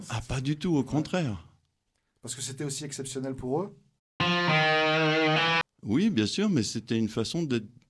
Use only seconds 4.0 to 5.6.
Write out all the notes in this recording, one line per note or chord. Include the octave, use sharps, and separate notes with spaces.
F3
D#3
E3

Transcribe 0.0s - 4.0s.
Ah, pas du tout, au contraire. Parce que c'était aussi exceptionnel pour eux?